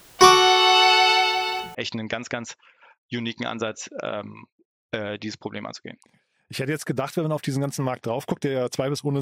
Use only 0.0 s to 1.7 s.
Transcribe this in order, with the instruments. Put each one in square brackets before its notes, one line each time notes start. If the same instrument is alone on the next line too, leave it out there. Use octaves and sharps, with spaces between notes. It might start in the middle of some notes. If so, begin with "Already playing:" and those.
[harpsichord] F#4 C#6 D6 [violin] A4 F#5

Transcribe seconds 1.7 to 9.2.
echt einen ganz, ganz uniken Ansatz, ähm, äh, dieses Problem anzugehen. Ich hätte jetzt gedacht, wenn man auf diesen ganzen Markt drauf guckt, der ja zweifelsohne